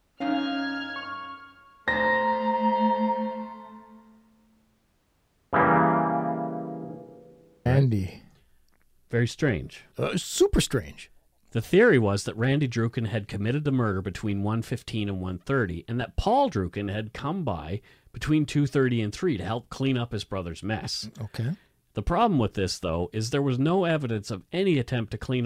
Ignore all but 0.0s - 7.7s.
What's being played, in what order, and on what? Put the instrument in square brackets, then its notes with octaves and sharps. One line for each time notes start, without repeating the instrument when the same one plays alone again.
[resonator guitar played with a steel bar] F#2 D#4 F5 [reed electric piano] C#4 [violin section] F6 G#6
[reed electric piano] C#6
[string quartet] A3 [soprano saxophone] C5 [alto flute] A#5 [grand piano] A#6
[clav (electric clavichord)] C#3 E3 G3 A#3